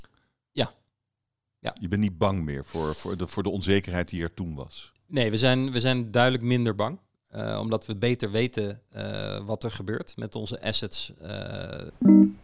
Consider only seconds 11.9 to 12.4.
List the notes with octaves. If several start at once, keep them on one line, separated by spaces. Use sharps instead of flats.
G3 B3 D#4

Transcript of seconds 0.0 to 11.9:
Ja. Ja. Je bent niet bang meer voor, voor, de, voor de onzekerheid die er toen was. Nee, we zijn, we zijn duidelijk minder bang. Uh, omdat we beter weten uh, wat er gebeurt met onze assets uh,